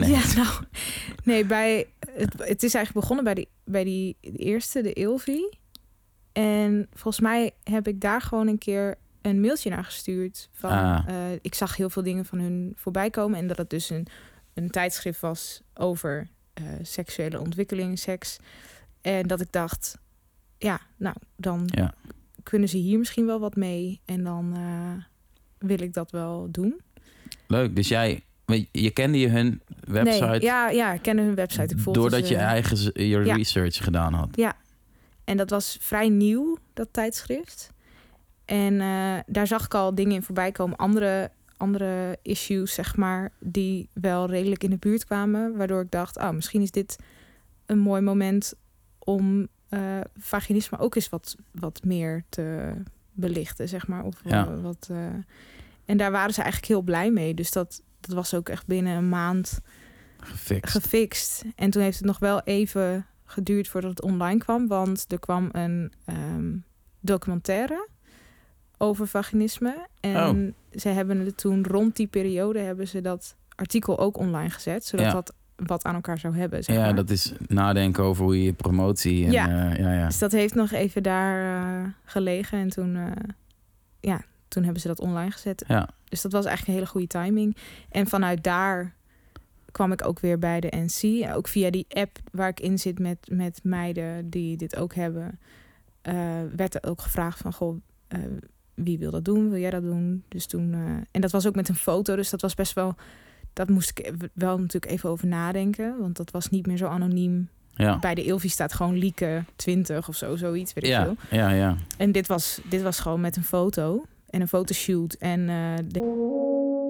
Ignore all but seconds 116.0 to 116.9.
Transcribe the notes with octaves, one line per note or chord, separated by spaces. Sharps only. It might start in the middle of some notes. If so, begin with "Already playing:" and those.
Already playing: A#3
C#4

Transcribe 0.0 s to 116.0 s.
nee. ja, nou, nee, bij het, het is eigenlijk begonnen bij die, bij die de eerste, de Ilvi. En volgens mij heb ik daar gewoon een keer een mailtje naar gestuurd. Van, Ah. eh, ik zag heel veel dingen van hun voorbij komen. En dat het dus een, een tijdschrift was over eh, seksuele ontwikkeling, seks. En dat ik dacht, ja, nou, dan Ja. kunnen ze hier misschien wel wat mee. En dan eh, wil ik dat wel doen. Leuk. Dus jij. Je kende je hun website. Nee, ja, ja, ik kende hun website. Ik doordat je eigen je Ja. research gedaan had. Ja, en dat was vrij nieuw, dat tijdschrift. En eh, daar zag ik al dingen in voorbij komen. Andere, andere issues, zeg maar, die wel redelijk in de buurt kwamen. Waardoor ik dacht, oh, misschien is dit een mooi moment om eh, vaginisme ook eens wat, wat meer te belichten, zeg maar. Of Ja. eh, wat, eh, en daar waren ze eigenlijk heel blij mee. Dus dat, dat was ook echt binnen een maand Gefixt. gefixt. En toen heeft het nog wel even geduurd voordat het online kwam. Want er kwam een ehm, documentaire over vaginisme. En ze hebben het toen rond die periode hebben ze dat artikel ook online gezet. Zodat Ja. dat wat aan elkaar zou hebben. Zeg ja, maar. dat is nadenken over hoe je promotie. En, Ja. ja. ja, ja. Dus dat heeft nog even daar eh, gelegen. En toen, eh, ja, toen hebben ze dat online gezet. ja. Dus dat was eigenlijk een hele goede timing. En vanuit daar kwam ik ook weer bij de NC. Ook via die app waar ik in zit met, met meiden die dit ook hebben. eh, werd er ook gevraagd van, goh, eh, wie wil dat doen? Wil jij dat doen? Dus toen, eh, en dat was ook met een foto. Dus dat was best wel, dat moest ik wel natuurlijk even over nadenken. Want dat was niet meer zo anoniem. ja. Bij de Ilvi staat gewoon Lieke 20 of zo, zoiets, weet ik Ja, veel. ja, ja. En dit was, dit was gewoon met een foto en een fotoshoot en eh, de